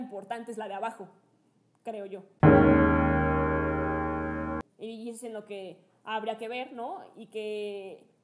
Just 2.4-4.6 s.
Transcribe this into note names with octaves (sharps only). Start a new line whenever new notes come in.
D#2 D#3 G#3 C#4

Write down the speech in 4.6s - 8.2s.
Y es en lo que habría que ver, ¿no? Y que